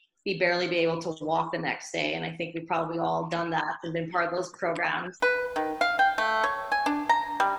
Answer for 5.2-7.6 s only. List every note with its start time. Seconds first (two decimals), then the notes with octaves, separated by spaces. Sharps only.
5.22 B4
5.56 D#3
5.81 F5
5.99 G5
6.18 A3
6.44 C#5
6.72 G#5
6.86 D4
7.09 A#5
7.40 G3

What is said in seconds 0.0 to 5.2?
be barely be able to walk the next day. And I think we've probably all done that and been part of those programs.